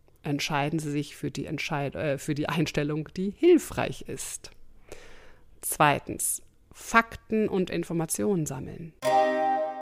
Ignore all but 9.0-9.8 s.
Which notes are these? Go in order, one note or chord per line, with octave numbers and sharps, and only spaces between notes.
C4 D#4 G4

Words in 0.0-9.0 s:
entscheiden Sie sich für die, Entscheid äh, für die Einstellung, die hilfreich ist. Zweitens, Fakten und Informationen sammeln.